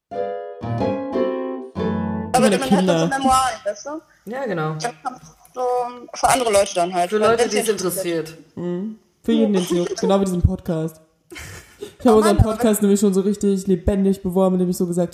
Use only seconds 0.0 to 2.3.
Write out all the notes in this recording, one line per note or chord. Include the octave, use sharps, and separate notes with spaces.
G#4 B4 D5 F5
D#2 A#2
C#4 A#4 C5 E5 G#5
C4 E4 F#4 G4 A4 C5
F#2 E3 A3 A4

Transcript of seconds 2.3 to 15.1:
Aber man hat das so Memoiren, weißt du? Ja, genau. So für andere Leute dann halt. Für Leute, die es interessiert. Mhm. Für jeden, den es juckt. Genau wie diesen Podcast. Ich habe oh unseren Podcast nämlich schon so richtig lebendig beworben, indem ich so gesagt